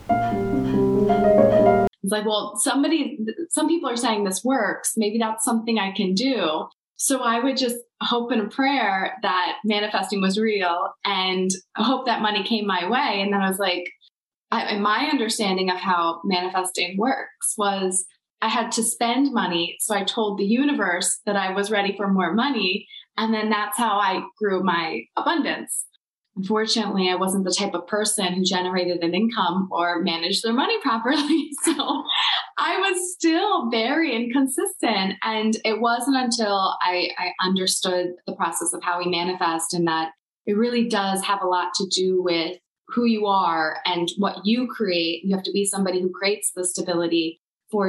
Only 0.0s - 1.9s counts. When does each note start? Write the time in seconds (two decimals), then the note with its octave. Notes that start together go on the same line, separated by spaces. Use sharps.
0.09 A#2 F5
0.31 G3
0.53 C3
0.74 G3
0.95 G#3
1.09 F5
1.17 G#3
1.24 D#5
1.38 A#2 C#5
1.52 D#5
1.59 G3
1.66 F5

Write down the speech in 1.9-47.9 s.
It's like, well, somebody, some people are saying this works. Maybe that's something I can do. So I would just hope in a prayer that manifesting was real and hope that money came my way. And then I was like, I, my understanding of how manifesting works was I had to spend money. So I told the universe that I was ready for more money. And then that's how I grew my abundance. Unfortunately, I wasn't the type of person who generated an income or managed their money properly. So I was still very inconsistent. And it wasn't until I, I understood the process of how we manifest and that it really does have a lot to do with who you are and what you create. You have to be somebody who creates the stability for